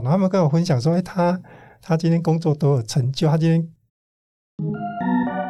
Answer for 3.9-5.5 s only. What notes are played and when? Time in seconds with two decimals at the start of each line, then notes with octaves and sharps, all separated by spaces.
4.59 D#3 G#3
4.74 F5
5.01 F#3 B3 A5 A#5
5.27 D5 F#5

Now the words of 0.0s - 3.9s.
他们跟我分享说：“哎，他他今天工作多有成就。他今天